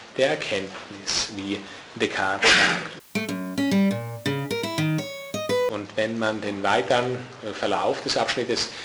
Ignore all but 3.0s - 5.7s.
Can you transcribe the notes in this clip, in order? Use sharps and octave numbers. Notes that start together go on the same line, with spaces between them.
A3
F#2
C#4
G3
A#2
C#3
A#4
E4
D#3
C#5
D#5
B4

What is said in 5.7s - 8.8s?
Und wenn man den weiteren äh, Verlauf des Abschnittes